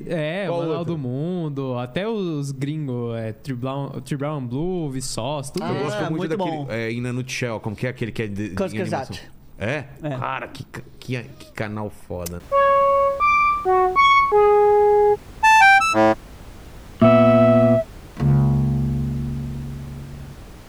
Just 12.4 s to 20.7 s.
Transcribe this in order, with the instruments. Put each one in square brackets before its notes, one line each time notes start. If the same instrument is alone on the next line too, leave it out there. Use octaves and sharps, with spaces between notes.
[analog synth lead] C#5
D6
F#4
C#6
G#4
[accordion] A5
G5
E6
A2
[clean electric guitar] A#2 B3 [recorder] E5
[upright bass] C#2 A#3